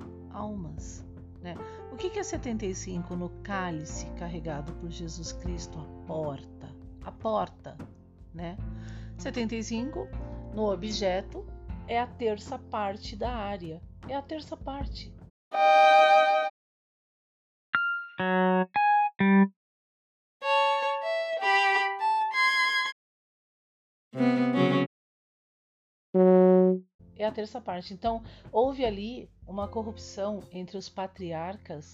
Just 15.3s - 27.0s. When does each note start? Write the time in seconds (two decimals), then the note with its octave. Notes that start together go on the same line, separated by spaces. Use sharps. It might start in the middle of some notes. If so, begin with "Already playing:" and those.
15.55 D#5 G5
17.75 F6
18.20 F#3
18.76 G#5
19.20 G3
20.43 C#5 A5
21.03 E5
21.40 G4 B5
22.00 A5
22.33 C6 G#6
24.14 C3 B3
24.54 C#3 F#3 C#4
26.15 F#3